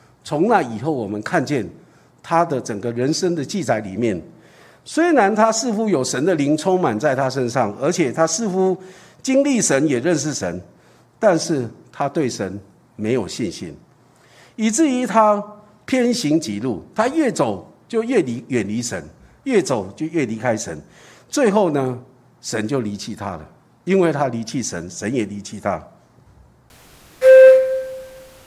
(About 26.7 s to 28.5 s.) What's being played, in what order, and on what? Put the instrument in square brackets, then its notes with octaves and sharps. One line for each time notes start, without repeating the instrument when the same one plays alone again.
[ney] C5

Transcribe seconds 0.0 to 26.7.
从那以后我们看见他的整个人生的记载里面。虽然他似乎有神的灵充满在他身上，而且他似乎经历神也认识神，但是他对神没有信心，以至于他偏行己路，他越走就越离远离神，越走就越离开神，最后呢，神就离弃他了，因为他离弃神，神也离弃他。